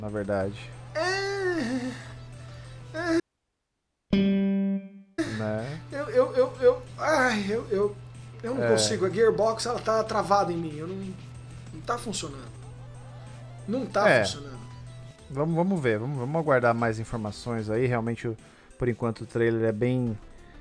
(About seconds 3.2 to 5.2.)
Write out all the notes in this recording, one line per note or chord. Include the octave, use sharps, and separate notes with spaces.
G3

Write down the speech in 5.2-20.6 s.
né? Eu, eu, eu, eu, ai, eu, eu, eu não é. consigo. A Gearbox ela tá travada em mim. Eu não, não tá funcionando. Não tá é. funcionando. Vamos, vamos ver, vamos, vamos aguardar mais informações aí. Realmente, por enquanto, o trailer é bem.